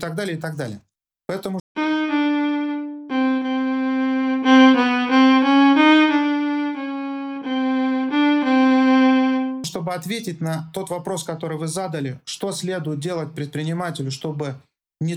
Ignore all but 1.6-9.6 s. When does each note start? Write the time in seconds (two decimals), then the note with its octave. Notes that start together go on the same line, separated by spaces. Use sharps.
1.76 D#4
2.10 D4
3.10 C4
3.43 C4
4.44 C4
4.76 B3
5.11 C4
5.44 C#4
5.77 D#4
6.11 D4
6.76 C#4
7.43 C4
8.11 D4
8.44 C4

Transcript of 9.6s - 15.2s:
чтобы ответить на тот вопрос, который вы задали, что следует делать предпринимателю, чтобы не